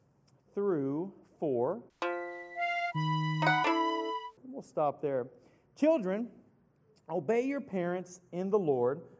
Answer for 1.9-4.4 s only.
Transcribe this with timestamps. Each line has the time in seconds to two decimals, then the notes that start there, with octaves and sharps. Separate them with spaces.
2.02 F3 B6
2.56 F5
2.95 D#3 B5
3.42 D#4 F#5
3.64 D4 E4 A4